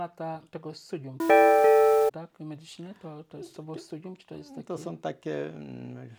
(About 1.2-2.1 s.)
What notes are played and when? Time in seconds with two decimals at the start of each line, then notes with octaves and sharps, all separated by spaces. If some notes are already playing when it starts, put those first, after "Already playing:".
Already playing: E4
1.29 A4 D5 G5
1.64 A4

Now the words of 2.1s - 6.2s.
tak? Medycyny, to, to jest to było studium, czy to jest takie To są takie mm,